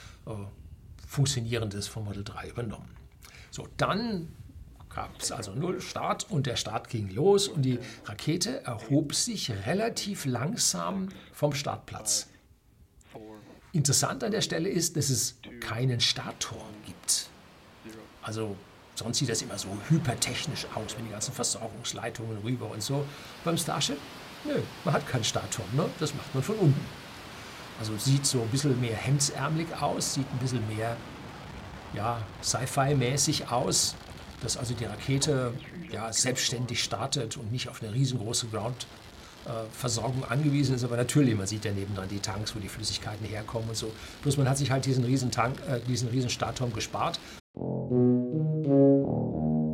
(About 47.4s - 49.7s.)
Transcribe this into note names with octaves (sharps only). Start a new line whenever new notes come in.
F1
B2
D#3
C#3
D#1
D#2